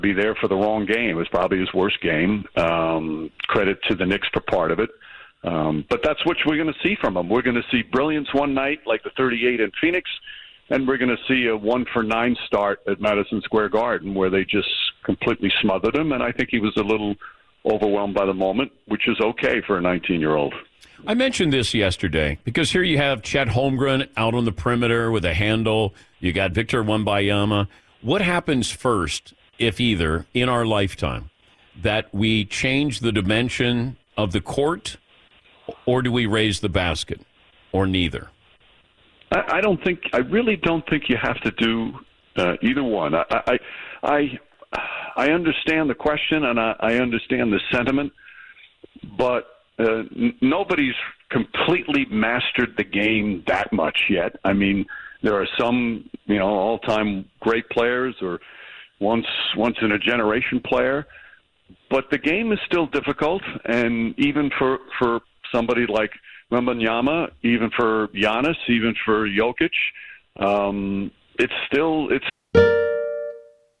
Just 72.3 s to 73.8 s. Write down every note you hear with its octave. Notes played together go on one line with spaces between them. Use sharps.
A#4 D5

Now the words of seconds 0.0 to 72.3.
be there for the wrong game. It was probably his worst game. Um, credit to the Knicks for part of it. Um, but that's what we're going to see from him. We're going to see brilliance one night, like the 38 in Phoenix, and we're going to see a one for nine start at Madison Square Garden where they just completely smothered him. And I think he was a little overwhelmed by the moment, which is okay for a 19 year old. I mentioned this yesterday because here you have Chet Holmgren out on the perimeter with a handle. You got Victor Wembanyama. What happens first, if either, in our lifetime? That we change the dimension of the court, or do we raise the basket, or neither? I, I don't think. I really don't think you have to do uh, either one. I, I, I, I understand the question and I, I understand the sentiment, but uh, n- nobody's completely mastered the game that much yet. I mean, there are some, you know, all-time great players or once once in a generation player, but the game is still difficult, and even for for somebody like Wembanyama, even for Giannis, even for Jokic, um, it's still it's